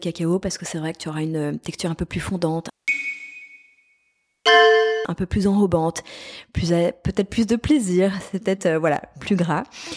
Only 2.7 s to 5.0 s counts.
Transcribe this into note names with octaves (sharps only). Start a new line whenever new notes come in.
C#7 D#7
A4 F5 C6 G6 A6